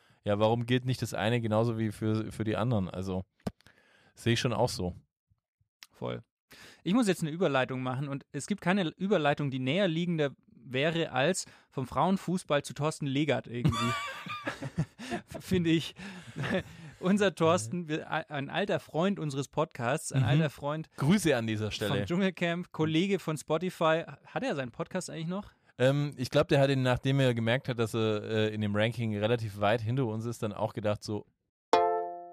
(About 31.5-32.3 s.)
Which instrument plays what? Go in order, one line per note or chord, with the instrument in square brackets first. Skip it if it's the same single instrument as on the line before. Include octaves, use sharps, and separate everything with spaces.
[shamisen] F3 [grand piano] A4